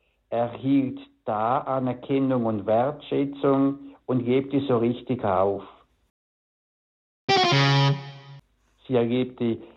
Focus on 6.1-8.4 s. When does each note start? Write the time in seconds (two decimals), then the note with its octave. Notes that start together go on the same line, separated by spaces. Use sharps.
7.29 G4
7.37 F#4
7.44 F4
7.52 C#3